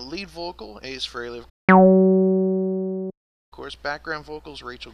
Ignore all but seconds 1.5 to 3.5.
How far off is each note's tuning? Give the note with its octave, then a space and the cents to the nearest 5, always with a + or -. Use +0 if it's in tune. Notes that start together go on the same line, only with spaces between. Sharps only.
F#3 +35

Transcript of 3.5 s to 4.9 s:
course. Background vocals, Rachel